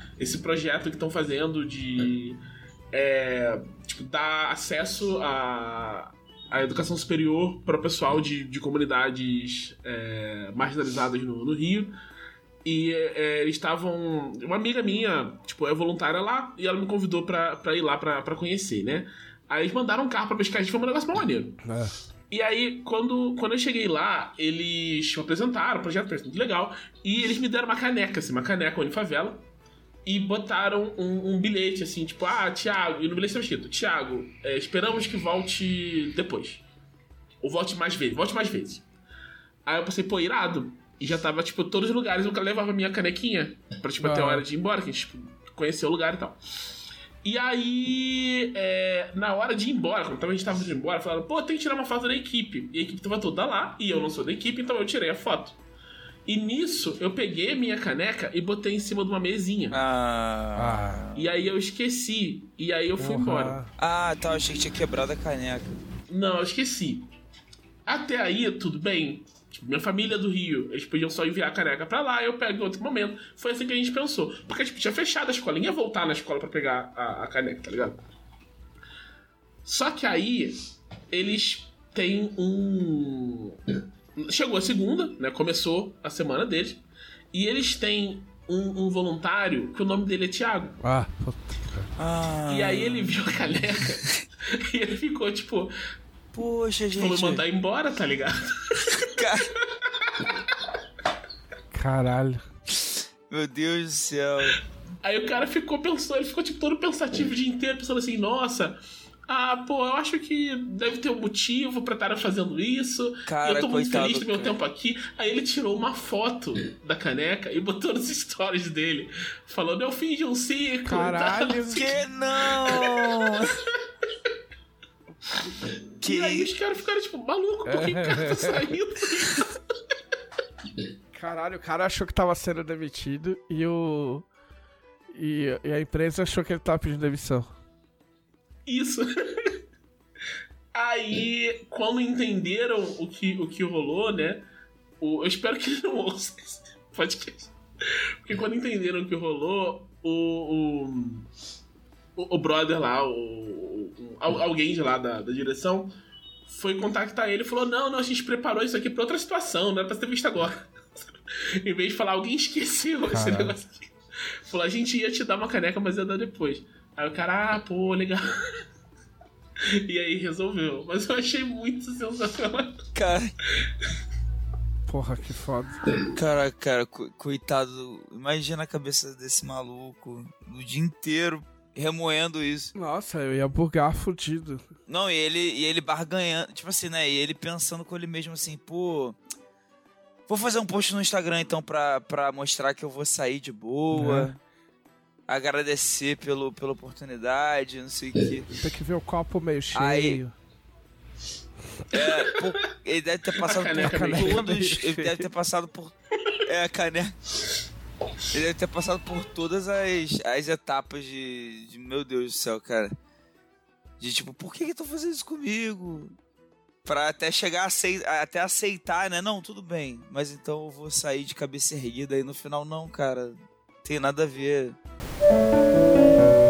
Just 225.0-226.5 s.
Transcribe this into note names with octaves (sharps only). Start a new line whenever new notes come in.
D5
A3 C#5
D4
E3
C#4 D5
B2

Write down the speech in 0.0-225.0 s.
esse projeto que estão fazendo de. é, tipo, dar acesso à, à educação superior para o pessoal de, de comunidades é, marginalizadas no, no Rio. E é, eles estavam. Uma amiga minha, tipo, é voluntária lá, e ela me convidou pra, pra ir lá pra, pra conhecer, né? Aí eles mandaram um carro pra pescar, a gente foi um negócio bem maneiro. É. E aí, quando, quando eu cheguei lá, eles me apresentaram, o projeto muito legal, e eles me deram uma caneca, assim, uma caneca Unifavela, e botaram um, um bilhete, assim, tipo, ah, Thiago, e no bilhete estava escrito, Thiago, é, esperamos que volte depois. Ou volte mais vezes, volte mais vezes. Aí eu pensei, pô, irado. E já tava, tipo, todos os lugares eu levava minha canequinha pra, tipo, até a hora de ir embora, que a gente, tipo, conheceu o lugar e tal. E aí, é, na hora de ir embora, quando a gente tava indo embora, falaram, pô, tem que tirar uma foto da equipe. E a equipe tava toda lá, e eu não sou da equipe, então eu tirei a foto. E nisso, eu peguei a minha caneca e botei em cima de uma mesinha. Ah. E aí eu esqueci. E aí eu fui Porra. embora. Ah, tá. Eu achei que tinha quebrado a caneca. Não, eu esqueci. Até aí, tudo bem. Tipo, minha família é do Rio, eles podiam só enviar a caneca pra lá, eu pego em outro momento. Foi assim que a gente pensou. Porque, tipo, tinha fechado a escola, ninguém ia voltar na escola pra pegar a, a caneca, tá ligado? Só que aí, eles têm um. Chegou a segunda, né? Começou a semana deles. E eles têm um, um voluntário que o nome dele é Thiago. Ah, puta. Ah. E aí ele viu a caneca e ele ficou, tipo, Poxa, gente. mandar embora, tá ligado? Cara, Caralho. Meu Deus do céu. Aí o cara ficou pensando, ele ficou tipo todo pensativo o dia inteiro, pensando assim, nossa. Ah, pô, eu acho que deve ter um motivo pra estar fazendo isso. Cara, eu tô muito feliz do meu cara. tempo aqui. Aí ele tirou uma foto da caneca e botou nos stories dele, falando: Eu de um ciclo. e. Caralho. Que não? que E aí os caras ficaram tipo, maluco, por que o cara tá saindo? Caralho, o cara achou que tava sendo demitido e o. E, e a empresa achou que ele tava pedindo demissão. Isso. Aí, quando entenderam o que, o que rolou, né? O, eu espero que não ouça esse podcast. Porque quando entenderam o que rolou, o. O, o, brother lá, o, o- al- alguém de lá da, da direção, foi contactar ele e falou: Não, não, a gente preparou isso aqui pra outra situação, não era pra ser visto agora. em vez de falar, alguém esqueceu esse negócio aqui. Falou: A gente ia te dar uma caneca, mas ia dar depois. Aí o cara, ah, pô, legal. E aí resolveu. Mas eu achei muito sensacional. Cara, Porra, que foda. Cara, cara, co- coitado. Imagina a cabeça desse maluco o dia inteiro remoendo isso. Nossa, eu ia bugar fudido. Não, e ele, e ele barganhando, tipo assim, né? E ele pensando com ele mesmo assim, pô. Vou fazer um post no Instagram então pra, pra mostrar que eu vou sair de boa. Agradecer pelo, pela oportunidade, não sei o que. Tem que ver o copo meio Aí- cheio. É, pô, ele deve ter passado por todos. Ele deve ter passado por. É, a caneca. Ele deve ter passado por todas as, as etapas de, de. Meu Deus do céu, cara. De tipo, por que que estão fazendo isso comigo? Pra até chegar a aceitar, até aceitar, né? Não, tudo bem. Mas então eu vou sair de cabeça erguida e no final, não, cara. Tem nada a ver.